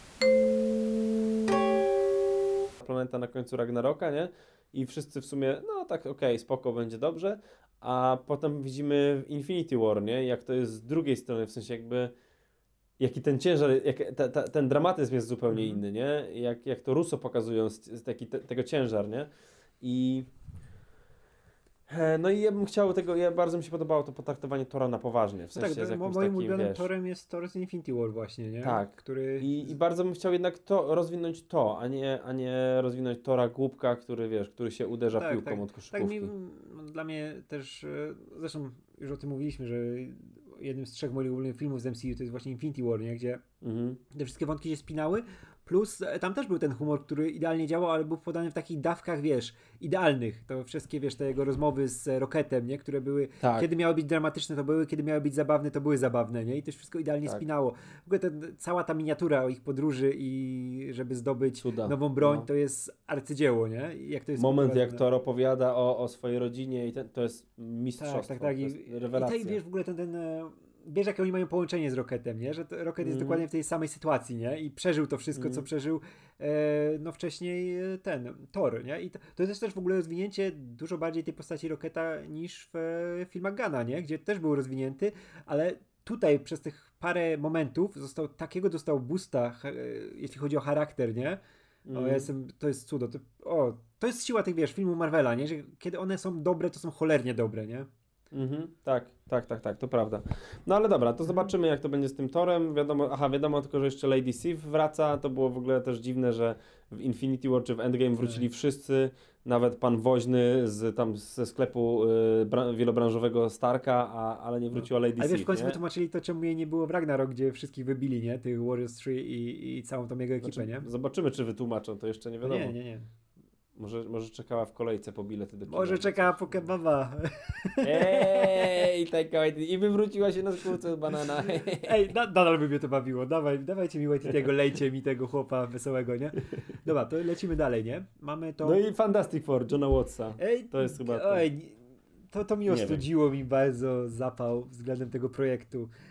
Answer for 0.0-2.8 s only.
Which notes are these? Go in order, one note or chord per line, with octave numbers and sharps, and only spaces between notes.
A3 C5
G4 C#5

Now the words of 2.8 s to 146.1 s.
planeta na końcu Ragnaroka, nie? I wszyscy w sumie, no tak, okej, okay, spoko, będzie dobrze, a potem widzimy w Infinity War, nie? Jak to jest z drugiej strony, w sensie jakby jaki ten ciężar, jak, ta, ta, ten dramatyzm jest zupełnie mm. inny, nie? Jak, jak to Russo pokazują taki, te, tego ciężar, nie? I E, no i ja bym chciał tego, ja bardzo mi się podobało to potraktowanie Tora na poważnie. W no sensie tak, moim takim, ulubionym wiesz, Torem jest Thor z Infinity War właśnie, nie? Tak. Który... I, I bardzo bym chciał jednak to rozwinąć to, a nie, a nie rozwinąć Tora głupka, który wiesz, który się uderza tak, piłką tak, od koszykówki. Tak, mi, dla mnie też, e, zresztą już o tym mówiliśmy, że jednym z trzech moich ulubionych filmów z MCU to jest właśnie Infinity War, nie? gdzie mhm. te wszystkie wątki się spinały, plus e, tam też był ten humor, który idealnie działał, ale był podany w takich dawkach, wiesz, idealnych. To wszystkie, wiesz, te jego rozmowy z Rocketem, nie? które były, tak. kiedy miały być dramatyczne, to były, kiedy miały być zabawne, to były zabawne, nie? I to wszystko idealnie tak. spinało. W ogóle ten, cała ta miniatura o ich podróży i żeby zdobyć Cuda. nową broń, no. to jest arcydzieło, nie? Jak to jest Moment, jak Thor opowiada o, o swojej rodzinie i ten, to jest mistrzostwo, tak, tak, tak. I, rewelacja. I, wiesz, w ogóle ten, ten e, wiesz, jakie oni mają połączenie z Rocketem, nie? Że Rocket mm. jest dokładnie w tej samej sytuacji, nie? I przeżył to wszystko, mm. co przeżył e, no wcześniej e, ten, Thor, nie? I to, to jest też w ogóle rozwinięcie dużo bardziej tej postaci Rocketa niż w e, filmach Gana, nie? Gdzie też był rozwinięty, ale tutaj przez tych parę momentów został, takiego dostał boosta, e, jeśli chodzi o charakter, nie? O, ja mhm. jestem, to jest cudo. To, o, to jest siła tych, wiesz, filmów Marvela, nie? Że kiedy one są dobre, to są cholernie dobre, nie? Mhm, tak, tak, tak, tak, to prawda. No ale dobra, to zobaczymy jak to będzie z tym torem. Wiadomo, aha, wiadomo tylko, że jeszcze Lady Sif wraca. To było w ogóle też dziwne, że w Infinity War czy w Endgame wrócili tak. wszyscy, nawet pan woźny z, tam ze sklepu y, wielobranżowego Starka, a, ale nie wróciła Lady Sif. Ale wiesz, w końcu wytłumaczyli to, czemu jej nie było w Ragnarok, gdzie wszystkich wybili, nie? Tych Warriors 3 i, i całą tą jego ekipę, znaczy, nie? Zobaczymy, czy wytłumaczą, to jeszcze nie wiadomo. Nie, nie, nie. Może, może czekała w kolejce po bilety do kina. Może czekała po kebaba. Ej, taka I wywróciła się na skórce z banana. Ej, na, nadal by mnie to bawiło. Dawaj, dawajcie mi tego, lejcie mi tego chłopa wesołego, nie? Dobra, to lecimy dalej, nie? Mamy to... No i Fantastic Four, Johna Wattsa. Ej, to jest chyba to. Ej, to, to mi ostudziło mi bardzo zapał względem tego projektu.